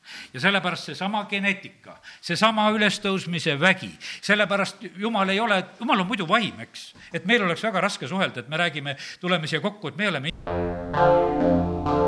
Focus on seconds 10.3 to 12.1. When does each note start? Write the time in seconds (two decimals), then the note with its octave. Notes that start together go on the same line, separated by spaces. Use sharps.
10.47 F2
10.94 D3 F3
11.40 F2
11.86 D3 F3